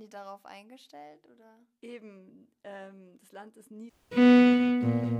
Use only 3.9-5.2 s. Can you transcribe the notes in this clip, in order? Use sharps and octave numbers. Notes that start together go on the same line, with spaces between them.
B3
A#2